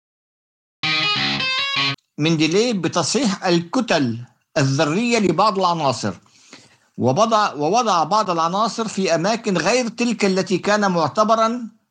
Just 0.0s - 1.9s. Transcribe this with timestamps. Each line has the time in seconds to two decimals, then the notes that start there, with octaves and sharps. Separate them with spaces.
0.84 D#3
1.03 G#4
1.16 C#2
1.40 C5
1.59 C#5
1.77 C#3